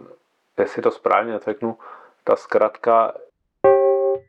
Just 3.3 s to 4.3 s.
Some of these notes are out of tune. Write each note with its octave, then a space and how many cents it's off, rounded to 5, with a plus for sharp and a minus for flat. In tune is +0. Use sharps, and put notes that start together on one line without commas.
G4 +0 C#5 -40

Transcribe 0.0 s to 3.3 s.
jestli to správně řeknu, ta zkratka